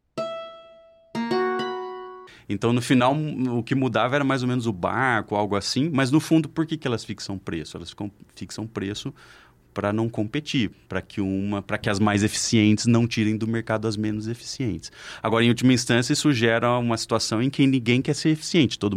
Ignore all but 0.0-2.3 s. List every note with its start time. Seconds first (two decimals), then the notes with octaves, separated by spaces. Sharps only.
0.18 E5
1.15 A#3
1.31 F#4
1.59 B5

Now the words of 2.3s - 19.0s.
Então, no final, o que mudava era mais ou menos o barco, algo assim, mas no fundo, por que, que elas fixam preço? Elas ficam, fixam preço para não competir, para que uma, para que as mais eficientes não tirem do mercado as menos eficientes. Agora, em última instância, isso gera uma situação em que ninguém quer ser eficiente, todo